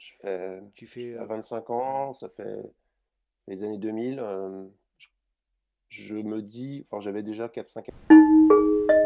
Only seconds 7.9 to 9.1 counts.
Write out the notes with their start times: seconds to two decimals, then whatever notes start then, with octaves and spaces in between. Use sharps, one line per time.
8.10 D#4
8.50 G#4
8.89 D#5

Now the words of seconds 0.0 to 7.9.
Je fais, tu fais. à 25 ans, ça fait les années 2000. Euh, je, me dis, enfin, j'avais déjà 4-5